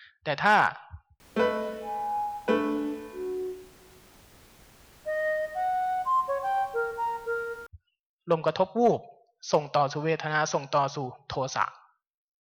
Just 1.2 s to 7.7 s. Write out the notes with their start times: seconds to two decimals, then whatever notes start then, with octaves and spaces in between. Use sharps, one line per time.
1.36 A3 B4 D#5
1.82 G#5
2.48 A3 D4 B4
3.12 F#4
5.06 D#5
5.55 F#5
6.05 C6
6.28 C#5
6.43 G5
6.74 A#4
6.97 A#5
7.26 A#4